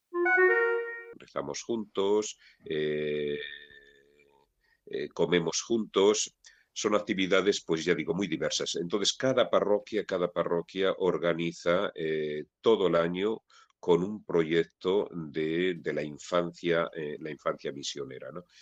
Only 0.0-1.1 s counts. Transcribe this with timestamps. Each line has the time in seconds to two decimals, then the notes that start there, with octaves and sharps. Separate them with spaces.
0.14 F4
0.25 F#5
0.37 F#4
0.49 A#4